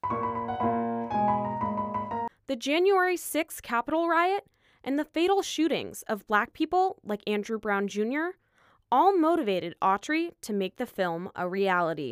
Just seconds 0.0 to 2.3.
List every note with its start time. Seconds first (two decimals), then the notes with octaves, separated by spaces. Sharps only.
0.04 B5
0.10 A#2 A#3 C#6
0.23 B5
0.35 B5
0.48 F#5
0.60 A#2 A#3 B5
1.10 B2 G#3 G#5
1.28 B5
1.45 A#5
1.61 A#2 G#3 B5
1.77 B5
1.94 B5
2.11 A#3 A#5